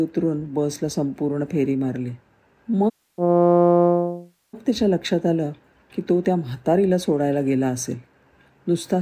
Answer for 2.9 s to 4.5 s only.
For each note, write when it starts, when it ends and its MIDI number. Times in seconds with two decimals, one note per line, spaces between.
3.20 4.26 53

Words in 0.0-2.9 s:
उतरून बसला संपूर्ण फेरी मारली. मग